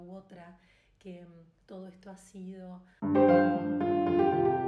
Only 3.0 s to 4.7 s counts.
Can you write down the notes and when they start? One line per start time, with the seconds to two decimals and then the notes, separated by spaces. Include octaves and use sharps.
3.02 G2
3.15 G4 C5
3.28 F3 C5 F5
3.54 G2
3.80 G2 F4
4.06 F2 F4
4.19 G4
4.32 C3 F4
4.45 G4